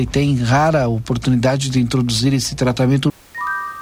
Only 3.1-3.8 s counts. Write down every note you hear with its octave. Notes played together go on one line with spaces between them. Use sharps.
B5 D6 D#6 G6 A#6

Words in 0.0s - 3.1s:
e tem rara oportunidade de introduzir esse tratamento